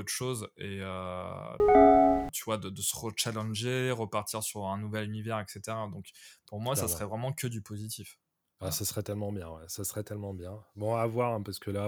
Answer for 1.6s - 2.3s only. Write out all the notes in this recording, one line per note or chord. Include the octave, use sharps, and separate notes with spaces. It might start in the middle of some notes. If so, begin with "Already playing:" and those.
Already playing: G#4
F#5
C#4 E5